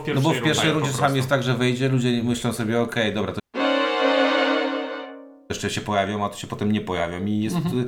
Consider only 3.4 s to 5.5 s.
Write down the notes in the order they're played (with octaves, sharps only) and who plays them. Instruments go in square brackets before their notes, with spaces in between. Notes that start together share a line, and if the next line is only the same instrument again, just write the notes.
[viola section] C#4 D#4 A#4 C5 D5 F#5